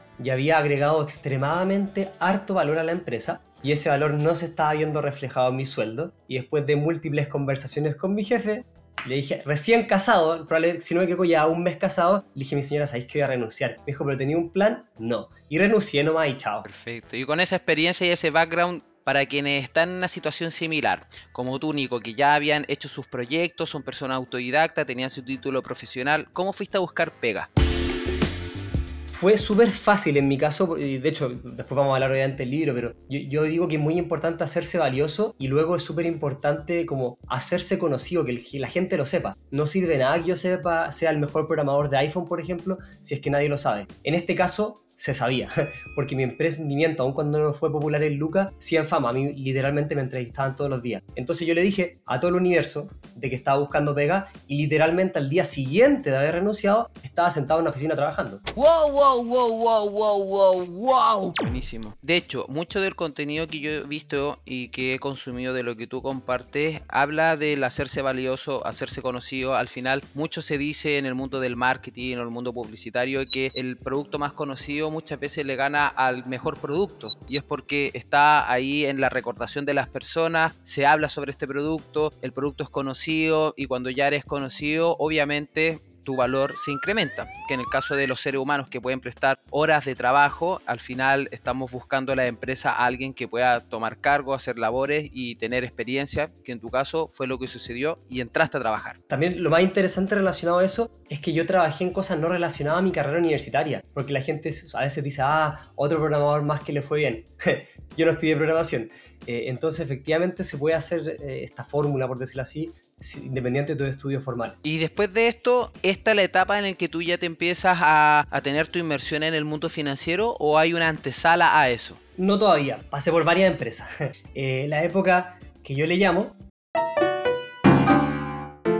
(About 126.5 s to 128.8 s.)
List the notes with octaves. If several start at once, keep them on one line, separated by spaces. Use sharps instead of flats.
E5 A#5
F#4 D5
B4
C#2 G#2 C#3 F3 F#3 C4
D2 C#4 D4 G5 D#6
F3 A3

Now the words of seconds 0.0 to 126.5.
y había agregado extremadamente harto valor a la empresa y ese valor no se estaba viendo reflejado en mi sueldo y después de múltiples conversaciones con mi jefe le dije, recién casado, probablemente, si no me equivoco, ya un mes casado, le dije mi señora, ¿sabéis que voy a renunciar? Me dijo, ¿pero tenía un plan? No. Y renuncié nomás y chao. Perfecto. Y con esa experiencia y ese background, para quienes están en una situación similar, como tú, Nico, que ya habían hecho sus proyectos, son personas autodidactas, tenían su título profesional, ¿cómo fuiste a buscar pega? Fue súper fácil en mi caso, y de hecho después vamos a hablar obviamente del libro, pero yo, yo digo que es muy importante hacerse valioso y luego es súper importante como hacerse conocido, que la gente lo sepa. No sirve nada que yo sepa, sea el mejor programador de iPhone, por ejemplo, si es que nadie lo sabe. En este caso se sabía, porque mi emprendimiento, aun cuando no fue popular en Luca, sí en fama, a mí literalmente me entrevistaban todos los días. Entonces yo le dije a todo el universo de que estaba buscando pega y literalmente al día siguiente de haber renunciado estaba sentado en una oficina trabajando. ¡Wow, wow, wow, wow, wow, wow, wow! Buenísimo. De hecho, mucho del contenido que yo he visto y que he consumido de lo que tú compartes habla del hacerse valioso, hacerse conocido. Al final, mucho se dice en el mundo del marketing, en el mundo publicitario, que el producto más conocido muchas veces le gana al mejor producto y es porque está ahí en la recordación de las personas, se habla sobre este producto, el producto es conocido y cuando ya eres conocido obviamente tu valor se incrementa. Que en el caso de los seres humanos que pueden prestar horas de trabajo, al final estamos buscando a la empresa a alguien que pueda tomar cargo, hacer labores y tener experiencia, que en tu caso fue lo que sucedió y entraste a trabajar. También lo más interesante relacionado a eso es que yo trabajé en cosas no relacionadas a mi carrera universitaria, porque la gente a veces dice, ah, otro programador más que le fue bien. yo no estudié programación. Eh, entonces efectivamente se puede hacer eh, esta fórmula, por decirlo así, independiente de tu estudio formal. Y después de esto, ¿esta es la etapa en la que tú ya te empiezas a, a, tener tu inversión en el mundo financiero o hay una antesala a eso? No todavía, pasé por varias empresas. eh, la época que yo le llamo